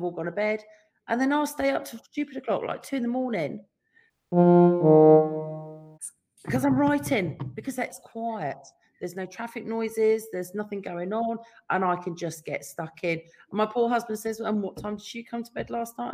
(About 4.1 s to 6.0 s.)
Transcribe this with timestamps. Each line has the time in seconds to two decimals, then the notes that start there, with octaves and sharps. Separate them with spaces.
4.33 F3
4.82 D#3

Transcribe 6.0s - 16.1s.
Because I'm writing, because that's quiet. There's no traffic noises, there's nothing going on, and I can just get stuck in. And my poor husband says, And what time did you come to bed last night?